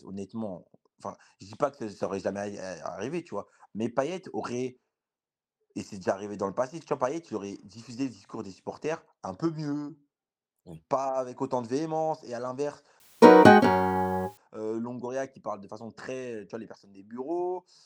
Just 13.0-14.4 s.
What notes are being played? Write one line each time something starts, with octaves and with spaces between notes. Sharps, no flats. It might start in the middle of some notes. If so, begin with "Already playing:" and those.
F#3 C#4 D#4 F#4 A#4 B4
G#3 F#4 D#5 F#5 G5
F#2 C#4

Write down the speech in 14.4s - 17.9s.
euh, Longoria qui parle de façon très, tu vois, les personnes des bureaux,